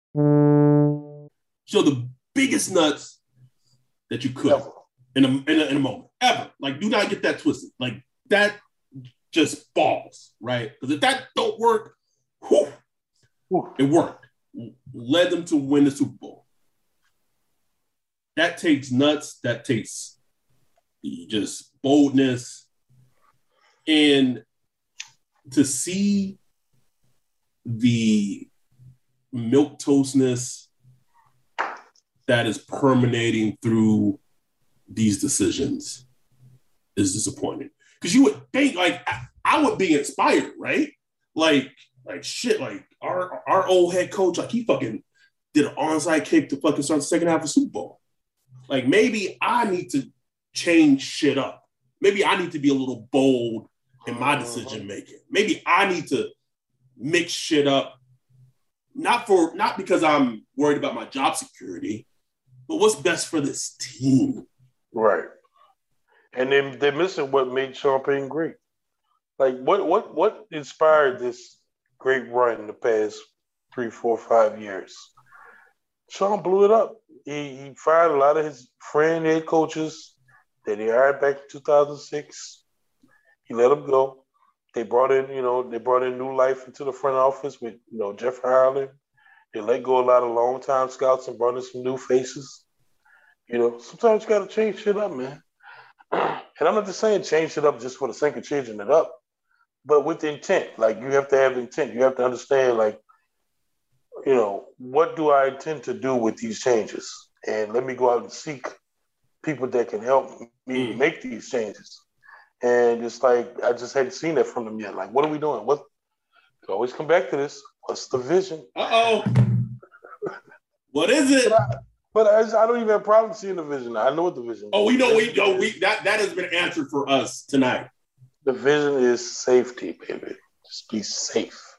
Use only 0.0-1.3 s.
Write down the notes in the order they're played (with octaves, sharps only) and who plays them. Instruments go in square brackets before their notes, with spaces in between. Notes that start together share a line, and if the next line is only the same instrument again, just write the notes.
[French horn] D3